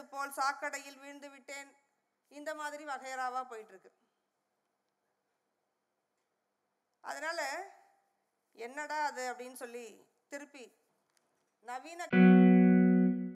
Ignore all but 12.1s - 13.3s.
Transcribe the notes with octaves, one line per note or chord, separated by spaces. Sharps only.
F#3 B3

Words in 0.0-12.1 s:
போல் சாக்கடையில் வீழ்ந்து விட்டேன். இந்த மாதிரி வகையறாவாக போயிட்டுருக்கு. அதனால் என்னடா அது அப்படின்னு சொல்லி திருப்பி நவீன